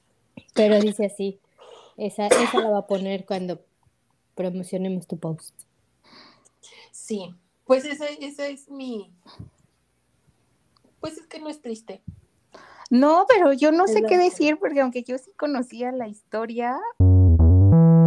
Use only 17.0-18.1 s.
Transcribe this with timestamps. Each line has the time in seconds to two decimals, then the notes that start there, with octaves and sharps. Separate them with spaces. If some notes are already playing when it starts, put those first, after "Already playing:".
Already playing: F#2
17.28 E2
17.39 E2
17.50 F#2
17.61 G2
17.72 E3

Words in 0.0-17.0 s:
pero dice así. Esa, esa la va a poner cuando promocionemos tu post. Sí, pues esa, esa es mi. Pues es que no es triste. No, pero yo no Es sé qué decir porque aunque yo sí conocía la historia,